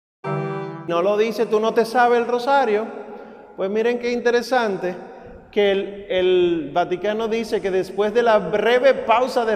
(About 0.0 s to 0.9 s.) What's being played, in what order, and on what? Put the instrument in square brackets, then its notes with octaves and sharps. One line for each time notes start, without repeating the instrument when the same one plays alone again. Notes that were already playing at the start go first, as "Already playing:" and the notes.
[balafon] D3 G3 D5 [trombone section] E3 [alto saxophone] G4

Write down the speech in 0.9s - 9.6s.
no lo dice, tú no te sabes el rosario. Pues miren qué interesante que el, Vaticano dice que después de la breve pausa de